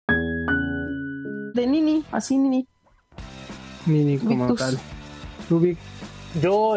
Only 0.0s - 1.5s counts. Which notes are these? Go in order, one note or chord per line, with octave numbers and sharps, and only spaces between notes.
E2 G#6
C#3 F#6
C#3
G#3